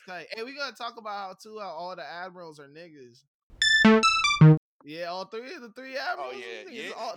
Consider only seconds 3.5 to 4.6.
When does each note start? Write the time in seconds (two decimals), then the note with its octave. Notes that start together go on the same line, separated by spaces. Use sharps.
3.62 A6
3.85 A3
4.03 E6
4.24 D6
4.41 D#3